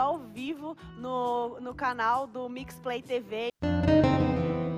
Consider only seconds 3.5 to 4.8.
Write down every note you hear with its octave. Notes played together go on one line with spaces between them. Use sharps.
F2 D4
D4
C#3 D#4
C4
F2
B3
E3